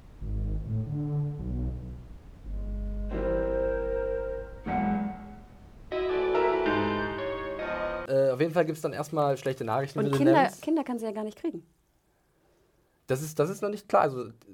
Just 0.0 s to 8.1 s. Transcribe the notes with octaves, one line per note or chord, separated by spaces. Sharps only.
G#1
A2
D3
B1
G1 G#3
E3 G3 C4 A#4 C5
B1 E2 E3 G#3 A#3 F#5
E4 F#4 D#5
E3 F3 A3 D5
E4 A#4 E5
G#2 E4 G4 G6
C#5
E2 F3 D#5 C#7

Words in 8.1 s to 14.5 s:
Äh, auf jeden Fall gibt es dann erstmal schlechte Nachrichten Und für Kinder. Kinder kann sie ja gar nicht kriegen. Das ist, das ist noch nicht klar, also äh,